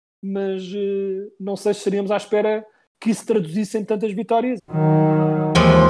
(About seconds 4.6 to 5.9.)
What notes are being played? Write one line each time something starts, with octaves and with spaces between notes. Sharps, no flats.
D#3 F#3
D#2 E3 F3 G#3